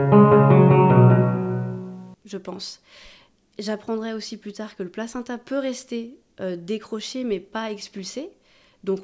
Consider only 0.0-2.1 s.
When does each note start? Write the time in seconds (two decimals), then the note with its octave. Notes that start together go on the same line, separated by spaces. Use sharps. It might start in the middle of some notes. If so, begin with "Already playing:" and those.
Already playing: C#3
0.12 G#3
0.31 C#3
0.50 F#3
0.71 F#3
0.90 B2
1.10 B2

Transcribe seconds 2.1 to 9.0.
je pense. J'apprendrai aussi plus tard que le placenta peut rester euh, décroché mais pas expulsé. Donc